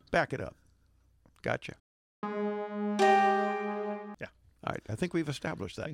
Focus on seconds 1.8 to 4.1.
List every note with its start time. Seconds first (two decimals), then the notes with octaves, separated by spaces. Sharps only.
2.23 G#3
2.99 G4 D#5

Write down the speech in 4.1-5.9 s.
Yeah. All right. I think we've established that.